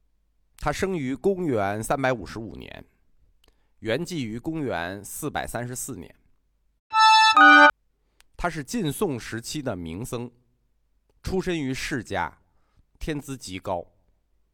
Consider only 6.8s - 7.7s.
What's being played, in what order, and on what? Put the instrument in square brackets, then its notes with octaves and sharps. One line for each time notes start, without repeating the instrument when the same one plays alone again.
[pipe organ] A5 E6
[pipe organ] D4 G5 [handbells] D#6 F#6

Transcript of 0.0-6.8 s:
他生于公元三百五十五年，圆寂于公元四百三十四年。